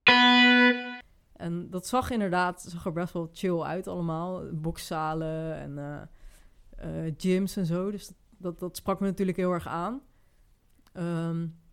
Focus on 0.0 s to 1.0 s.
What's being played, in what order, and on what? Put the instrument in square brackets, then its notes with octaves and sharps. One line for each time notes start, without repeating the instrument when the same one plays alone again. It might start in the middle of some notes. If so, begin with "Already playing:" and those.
[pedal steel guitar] B3 [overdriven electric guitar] B4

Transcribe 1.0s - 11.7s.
En dat zag inderdaad, zag er best wel chill uit allemaal. Bokszalen en gyms en zo. Dus dat, dat, dat, sprak me natuurlijk heel erg aan. Um,